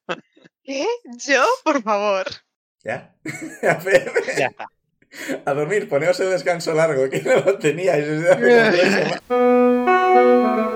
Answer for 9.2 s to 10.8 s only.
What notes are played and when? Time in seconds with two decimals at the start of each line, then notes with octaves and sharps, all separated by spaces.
9.30 B3
9.87 F#4
10.15 B3
10.43 A3
10.57 A3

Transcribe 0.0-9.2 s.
¿Qué? ¿Yo? Por favor. ¿Ya? Ya está. A dormir, poneos el descanso largo, que no lo teníais.